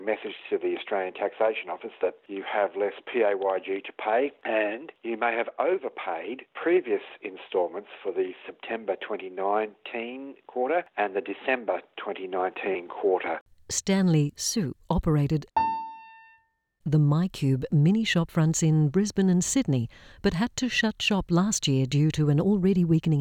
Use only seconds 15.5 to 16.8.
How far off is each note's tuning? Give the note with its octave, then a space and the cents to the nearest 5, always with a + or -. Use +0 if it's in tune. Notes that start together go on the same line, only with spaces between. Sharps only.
A5 +30